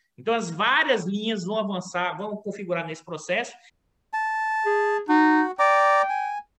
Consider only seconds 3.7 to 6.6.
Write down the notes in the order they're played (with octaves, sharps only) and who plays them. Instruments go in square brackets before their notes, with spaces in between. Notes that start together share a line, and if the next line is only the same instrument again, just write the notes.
[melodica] A5
[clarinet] G#4
[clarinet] D#4 [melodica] F#4
[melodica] D5 A#5 D6 [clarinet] G5
[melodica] G#5